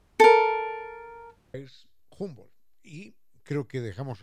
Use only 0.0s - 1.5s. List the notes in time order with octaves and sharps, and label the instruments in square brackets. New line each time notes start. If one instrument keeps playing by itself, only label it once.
[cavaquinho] A4 A#4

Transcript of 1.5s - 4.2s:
es Humboldt. Y creo que dejamos